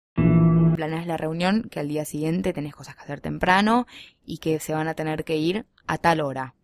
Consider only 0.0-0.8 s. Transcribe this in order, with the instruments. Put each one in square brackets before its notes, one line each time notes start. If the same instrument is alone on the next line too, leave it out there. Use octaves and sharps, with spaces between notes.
[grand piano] A#1 [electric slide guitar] E3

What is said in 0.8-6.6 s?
planeas la reunión que al día siguiente tenés cosas que hacer temprano y que se van a tener que ir a tal hora